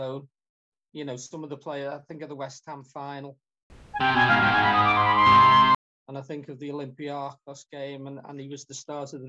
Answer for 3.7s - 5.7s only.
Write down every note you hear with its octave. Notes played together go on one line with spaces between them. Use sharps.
G#5
C3 G5
B2 G#5
G#2 F5
G#2 G5
G#5
B5
D#6
D6
C6
B5
C6
C3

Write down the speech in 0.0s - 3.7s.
own. You know, some of the player I think of the West Ham final,